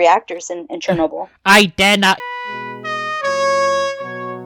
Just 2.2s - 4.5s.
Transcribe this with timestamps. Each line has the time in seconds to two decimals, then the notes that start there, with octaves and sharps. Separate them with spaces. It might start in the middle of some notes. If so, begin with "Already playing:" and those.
Already playing: B4
2.47 B2 G#3
2.84 D#5
3.22 A#2 F#3 C#5
3.99 B2 F#3 C#5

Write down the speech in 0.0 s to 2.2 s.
reactors in, in Chernobyl. I dare not